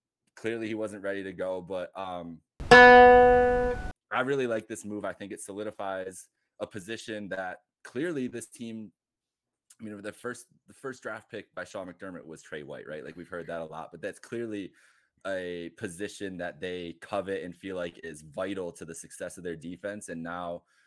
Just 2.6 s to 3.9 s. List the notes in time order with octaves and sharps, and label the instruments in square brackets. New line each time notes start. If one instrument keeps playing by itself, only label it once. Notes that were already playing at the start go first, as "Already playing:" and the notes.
[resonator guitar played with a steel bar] B3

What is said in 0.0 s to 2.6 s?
Clearly he wasn't ready to go, but um,